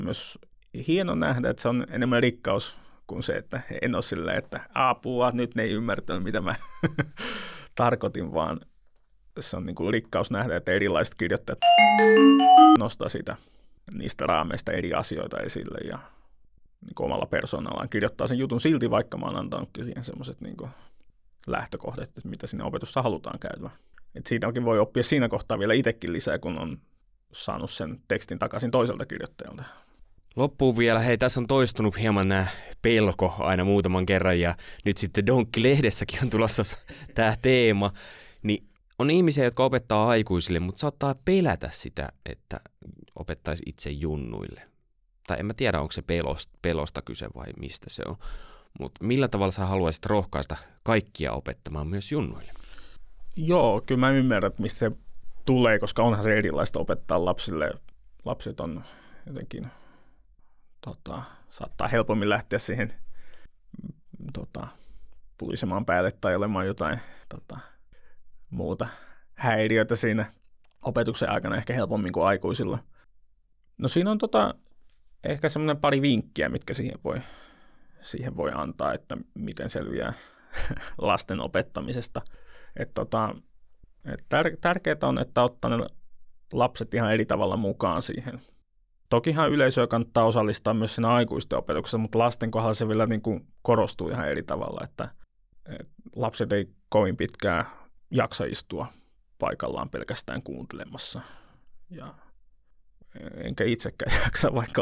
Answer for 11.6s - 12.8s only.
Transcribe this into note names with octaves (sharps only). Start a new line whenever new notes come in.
F5
G#3
A4
C#4
F#5
D#4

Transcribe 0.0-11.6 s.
on myös hieno nähdä, että se on enemmän rikkaus kuin se, että en ole silleen, että apua, nyt ne ei ymmärtänyt, mitä mä tarkoitin, vaan se on niin kuin rikkaus nähdä, että erilaiset kirjoittajat